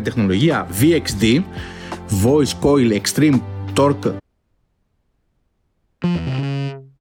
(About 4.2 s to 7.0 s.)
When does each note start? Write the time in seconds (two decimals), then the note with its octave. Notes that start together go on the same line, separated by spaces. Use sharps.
6.04 F3
6.15 E2
6.27 C3
6.38 C#3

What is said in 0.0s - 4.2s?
τεχνολογία VXD, Voice Coil Extreme Torque